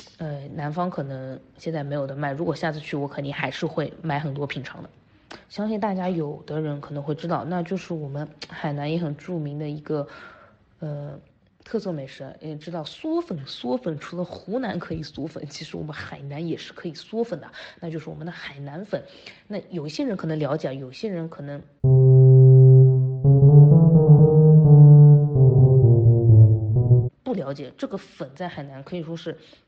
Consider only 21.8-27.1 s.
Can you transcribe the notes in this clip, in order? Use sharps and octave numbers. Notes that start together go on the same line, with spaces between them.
C3
C#3
C#3
D3
E3
D#3
D3
D#3
D3
C3
B2
C3
A#2
A#2
A2
B2
B2